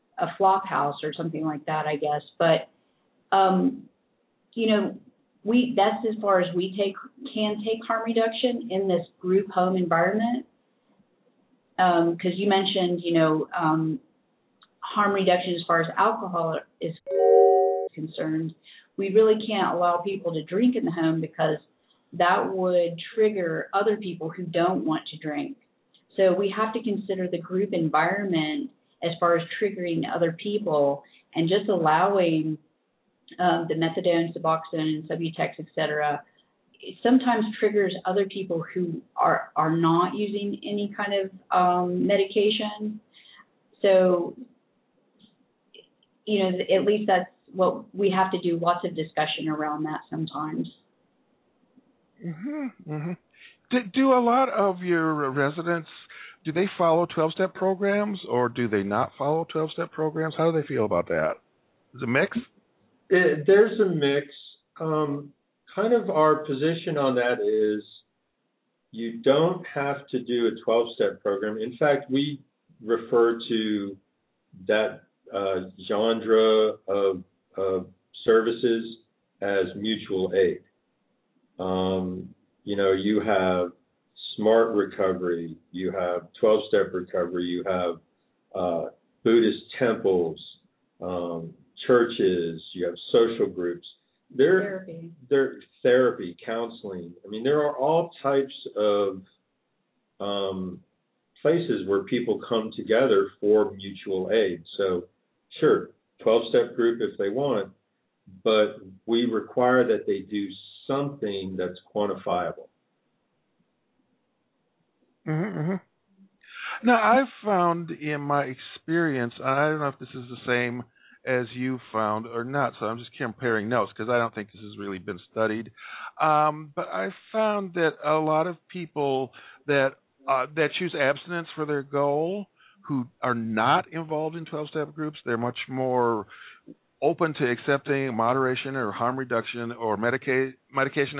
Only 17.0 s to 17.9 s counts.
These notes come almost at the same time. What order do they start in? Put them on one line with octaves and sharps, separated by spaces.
C#5 G4 A#4 F#5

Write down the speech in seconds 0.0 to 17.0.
a flop house or something like that, I guess. But um, you know, we that's as far as we take can take harm reduction in this group home environment. Because um, you mentioned, you know, um, harm reduction as far as alcohol is